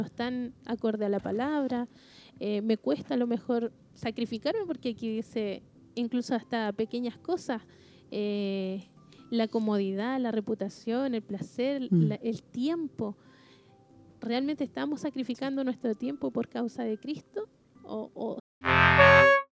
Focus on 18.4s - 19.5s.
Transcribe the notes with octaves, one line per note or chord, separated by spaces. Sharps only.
F2 C3 F3
C#5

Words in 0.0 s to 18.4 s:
están acorde a la palabra, eh, me cuesta a lo mejor sacrificarme porque aquí dice incluso hasta pequeñas cosas. Eh, la comodidad, la reputación, el placer, mm. el tiempo. ¿Realmente estamos sacrificando nuestro tiempo por causa de Cristo? ¿O,